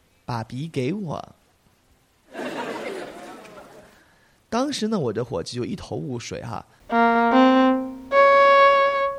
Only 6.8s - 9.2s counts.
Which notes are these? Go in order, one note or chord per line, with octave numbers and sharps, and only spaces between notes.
A#3
C4
C#5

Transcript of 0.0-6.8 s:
：“把笔给我。”当时呢，我这伙计就一头雾水哈，